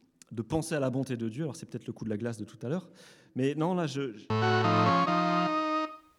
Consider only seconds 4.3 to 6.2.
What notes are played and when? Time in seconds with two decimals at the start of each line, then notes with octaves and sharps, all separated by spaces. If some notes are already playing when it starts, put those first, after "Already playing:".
Already playing: A2
4.42 F#4
4.64 F3 D#4
4.86 C#4
5.07 F3 D#4